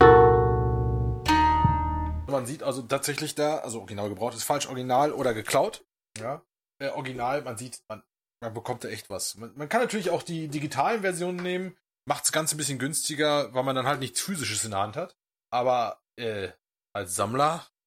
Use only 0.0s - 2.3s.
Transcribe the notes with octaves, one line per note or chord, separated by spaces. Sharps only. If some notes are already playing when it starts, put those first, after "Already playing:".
C2 A#2 E4 F#4 G4 A4 A#4
D#1 D4 D#4